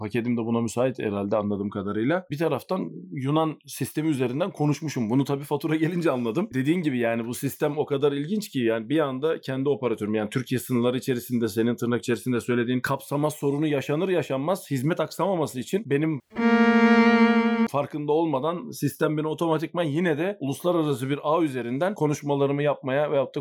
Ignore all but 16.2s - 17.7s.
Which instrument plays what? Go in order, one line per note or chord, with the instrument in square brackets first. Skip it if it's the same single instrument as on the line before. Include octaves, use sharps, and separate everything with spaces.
[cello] A3 A#3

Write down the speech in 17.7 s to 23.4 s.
farkında olmadan sistem beni otomatikman yine de uluslararası bir ağ üzerinden konuşmalarımı yapmaya veyahut da